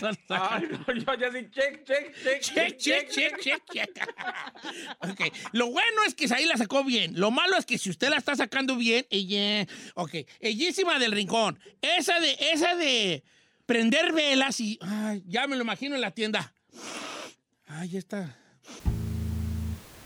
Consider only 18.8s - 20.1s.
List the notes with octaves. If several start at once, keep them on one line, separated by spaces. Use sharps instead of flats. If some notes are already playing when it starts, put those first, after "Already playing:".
E2 A2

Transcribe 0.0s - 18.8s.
Ay, no, yo ya sí, check, check, check, Check, check, check, check, check. ok. Lo bueno es que ahí la sacó bien. Lo malo es que si usted la está sacando bien, ella. Ok. Bellísima del rincón. Esa de, esa de prender velas y. Ay, ya me lo imagino en la tienda. Ay, esta.